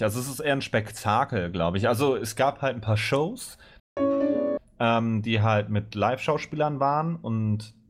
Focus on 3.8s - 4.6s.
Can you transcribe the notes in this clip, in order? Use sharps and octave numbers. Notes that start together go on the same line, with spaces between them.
A2 C#4 C#5
D4 D5
G#3 B3 D4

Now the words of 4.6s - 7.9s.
ähm, die halt mit Live-Schauspielern waren und